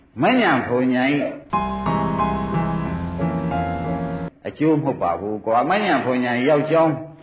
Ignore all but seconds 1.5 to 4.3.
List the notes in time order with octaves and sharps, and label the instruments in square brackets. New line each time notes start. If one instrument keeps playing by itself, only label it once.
[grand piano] C2 G#5 C6
C3 E3 G#3 A#5 C#6
C2 G#5 C6
C3 E3 G#3
F2
E3 A#3 C#4
F2 F5 G#5
E3 A#3 C#4